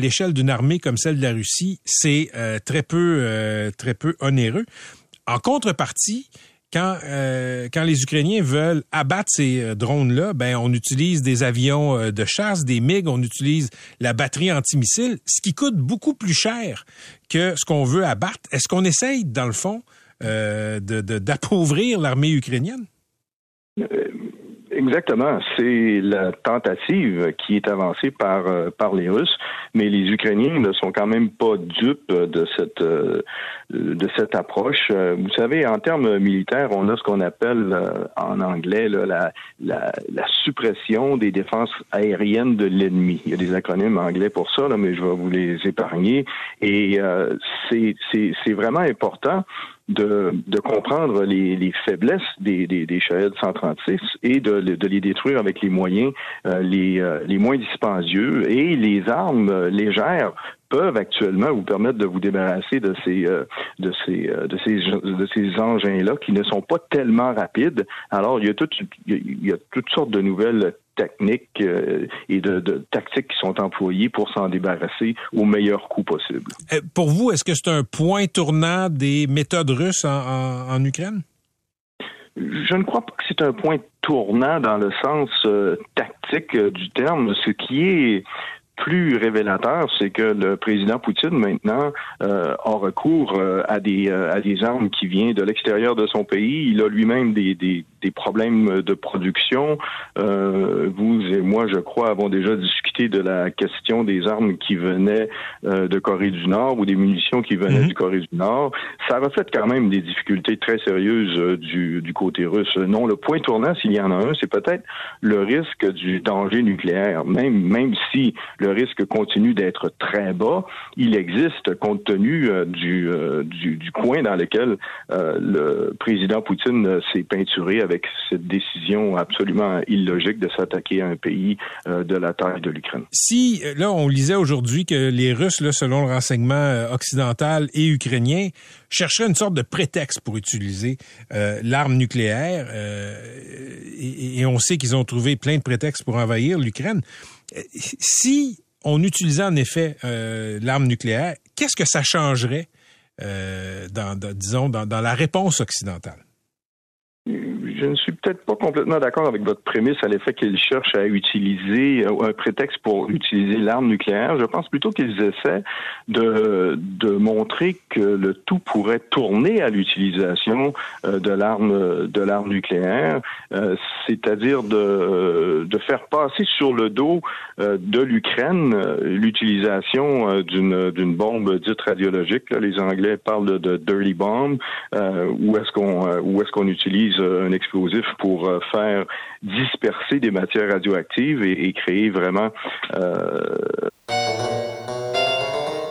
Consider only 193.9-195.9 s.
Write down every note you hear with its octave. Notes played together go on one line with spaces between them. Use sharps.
A#2 F#5
A2
B2
A#2
B2
C3 F5
C3
C#3
D3
D#3